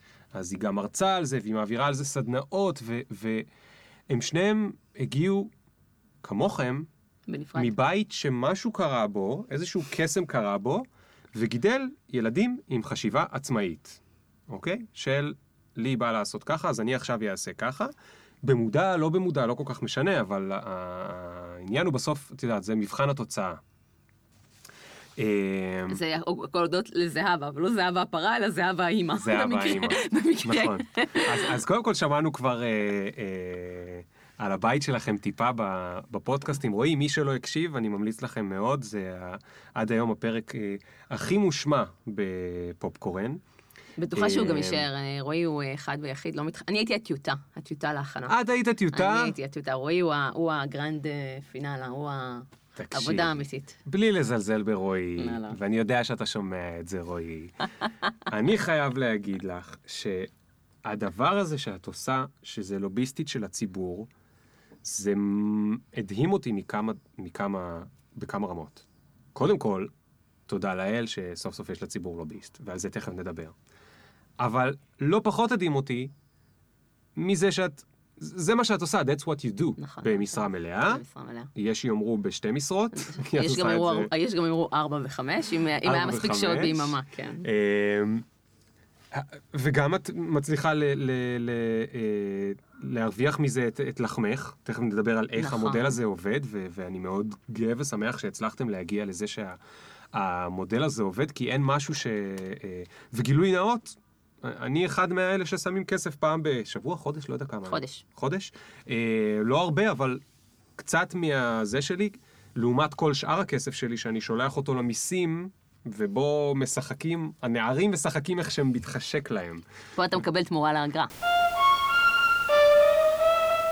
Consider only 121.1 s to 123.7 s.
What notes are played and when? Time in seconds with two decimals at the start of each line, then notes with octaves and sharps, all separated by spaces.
121.23 F5
121.57 C#6
121.90 F6
122.49 D5
122.80 D#5
123.20 E5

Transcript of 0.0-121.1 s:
אז היא גם מרצה על זה, והיא מעבירה על זה סדנאות, ו- והם שניהם הגיעו, כמוכם, בנפרד. מבית שמשהו קרה בו, איזשהו קסם קרה בו, וגידל ילדים עם חשיבה עצמאית, אוקיי? של לי בא לעשות ככה, אז אני עכשיו אעשה ככה. במודע, לא במודע, לא כל כך משנה, אבל העניין הוא בסוף, את יודעת, זה מבחן התוצאה. אמ, זה הכל הודות לזהבה, אבל לא זהבה הפרה, אלא זהבה האימא. זהבה האימא. נכון. אז, אז קודם כל שמענו כבר אה, אה, על הבית שלכם טיפה בפודקאסטים. רועי, מי שלא הקשיב, אני ממליץ לכם מאוד, זה עד היום הפרק אה, הכי מושמע בפופקורן. בטוחה שהוא גם יישאר, רועי הוא אחד ויחיד, לא מתח... אני הייתי הטיוטה, הטיוטה להכנה. את היית טיוטה? אני הייתי הטיוטה, רועי הוא הגרנד פינאלה, הוא ה... תקשיב. עבודה אמיתית. בלי לזלזל ברועי, לא, לא. ואני יודע שאתה שומע את זה, רועי. אני חייב להגיד לך שהדבר הזה שאת עושה, שזה לוביסטית של הציבור, זה הדהים אותי מכמה, מכמה, בכמה רמות. קודם כל, תודה לאל שסוף סוף יש לציבור לוביסט, ועל זה תכף נדבר. אבל לא פחות הדהים אותי מזה שאת, זה מה שאת עושה, that's what you do, נכון. במשרה מלאה. במשרה מלאה. יש שיאמרו בשתי משרות. יש גם זה. יש גם יראו ארבע וחמש, אם היה מספיק. שעות ביממה, כן. אמ, וגם את מצליחה ל- ל- ל- אה, להרוויח מזה את, את לחמך, תכף נדבר על איך נכון. המודל הזה עובד, ו- ואני מאוד גאה ושמח שהצלחתם להגיע לזה שהמודל הזה עובד, כי אין משהו ש... אה, וגילוי נאות, אני אחד מהאלה ששמים כסף פעם בשבוע, חודש, לא יודע כמה. חודש. חודש. אה, לא הרבה, אבל קצת מהזה שלי, לעומת כל שאר הכסף שלי שאני שולח אותו למיסים, ובו משחקים, הנערים משחקים איך שהם מתחשק להם. פה אתה מקבל תמורה לאגרה.